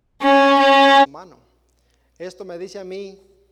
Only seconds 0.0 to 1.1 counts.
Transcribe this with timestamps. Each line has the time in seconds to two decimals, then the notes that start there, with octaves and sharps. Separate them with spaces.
0.21 C#4
0.58 C#4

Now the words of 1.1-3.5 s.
mano. Esto me dice a mí